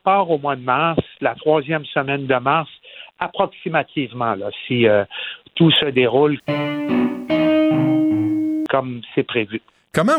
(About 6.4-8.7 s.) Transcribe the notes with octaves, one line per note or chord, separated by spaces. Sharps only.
D3 D4 D5
F#3 B3
E2 D#4 D#5
C3 D#3
A2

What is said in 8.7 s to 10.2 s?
comme c'est prévu. Comment